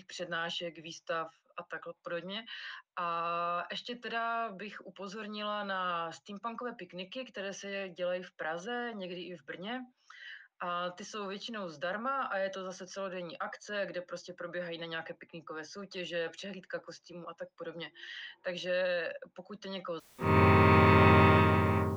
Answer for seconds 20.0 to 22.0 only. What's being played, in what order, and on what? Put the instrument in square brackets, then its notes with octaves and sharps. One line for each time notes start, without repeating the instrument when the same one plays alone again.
[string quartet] F#2 A2 C3 D#3